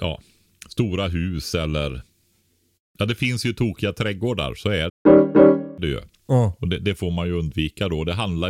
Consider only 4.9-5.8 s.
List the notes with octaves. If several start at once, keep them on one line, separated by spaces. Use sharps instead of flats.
D#3 G3 C#4
D#3 G3 C#4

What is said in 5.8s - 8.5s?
det ju. Ja. Och det, det får man ju undvika då. Det handlar